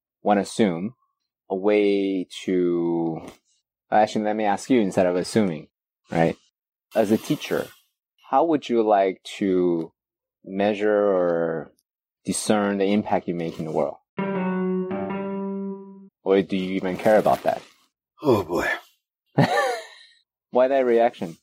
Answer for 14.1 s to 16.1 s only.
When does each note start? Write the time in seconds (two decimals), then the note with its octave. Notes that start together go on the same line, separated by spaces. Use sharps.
14.19 G3
14.35 F#3
14.91 G2
15.10 G3